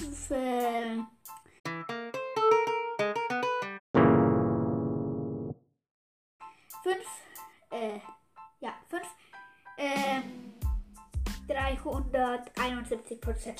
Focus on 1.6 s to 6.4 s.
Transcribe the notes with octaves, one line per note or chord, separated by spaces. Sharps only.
E3
A#3
C5
A4
A#4
A#4
G#3
A#4
B3
B4
G3
G1 A#2 C#3 E3 A#3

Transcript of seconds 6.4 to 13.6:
äh, ja, 5, ähm, 371%